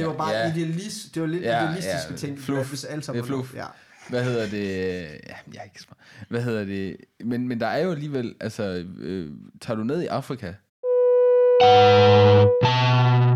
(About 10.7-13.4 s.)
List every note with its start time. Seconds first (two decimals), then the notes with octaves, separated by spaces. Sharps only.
10.85 B4
11.61 G#2 F#5
12.63 B2 A5